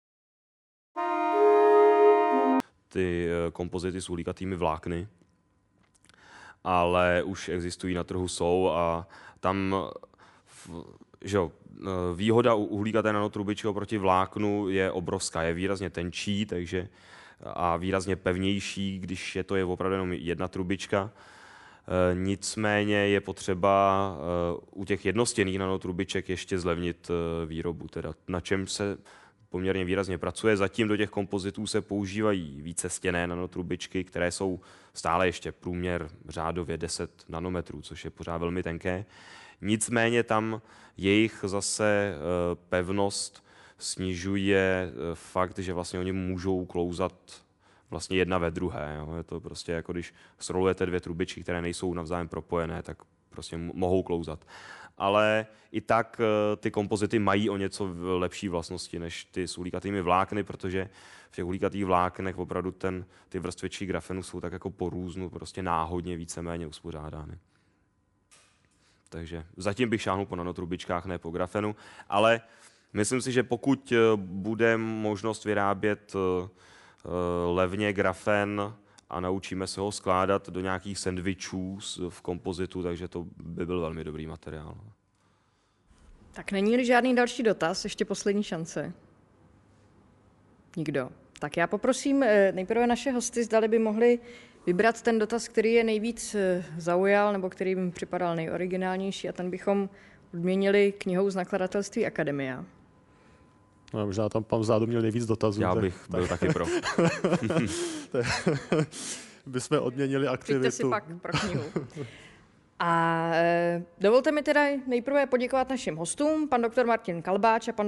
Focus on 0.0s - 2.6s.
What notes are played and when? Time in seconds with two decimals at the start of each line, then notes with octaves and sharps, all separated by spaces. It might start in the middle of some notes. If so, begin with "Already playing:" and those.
0.97 D#4 F4
1.33 G#4
2.32 C4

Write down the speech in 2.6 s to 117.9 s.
ty uh, kompozity s uhlíkatými vlákny, ale už existují na trhu, jsou a tam v, že jo, výhoda uhlíkaté nanotrubičky oproti vláknu je obrovská, je výrazně tenčí, takže a výrazně pevnější, když je to je opravdu jenom jedna trubička. E, nicméně je potřeba e, u těch jednostěných nanotrubiček ještě zlevnit e, výrobu, teda na čem se poměrně výrazně pracuje. Zatím do těch kompozitů se používají více stěné nanotrubičky, které jsou stále ještě průměr řádově 10 nanometrů, což je pořád velmi tenké. Nicméně tam jejich zase pevnost snižuje eh, fakt, že vlastně oni můžou klouzat vlastně jedna ve druhé. Jo. Je to prostě jako když srolujete dvě trubičky, které nejsou navzájem propojené, tak prostě mohou klouzat. Ale i tak eh, ty kompozity mají o něco lepší vlastnosti než ty s uhlíkatými vlákny, protože v těch uhlíkatých vláknech opravdu ten, ty vrstvěčí grafenu jsou tak jako po různu, prostě náhodně víceméně uspořádány. Takže zatím bych šáhnul po nanotrubičkách, ne po grafenu, ale Myslím si, že pokud eh, bude možnost vyrábět eh, eh, levně grafen a naučíme se ho skládat do nějakých sendvičů v kompozitu, takže to by byl velmi dobrý materiál. Tak není-li žádný další dotaz, ještě poslední šance. Nikdo. Tak já poprosím nejprve naše hosty, zdali by mohli vybrat ten dotaz, který je nejvíc zaujal nebo který by mi připadal nejoriginálnější a ten bychom odměnili knihou z nakladatelství Akademia. No, možná tam pan vzadu měl nejvíc dotazů. Já bych tak, byl tak. taky pro. bychom odměnili aktivitu. Přijďte si pak pro knihu. A e, dovolte mi teda nejprve poděkovat našim hostům, pan doktor Martin Kalbáč a pan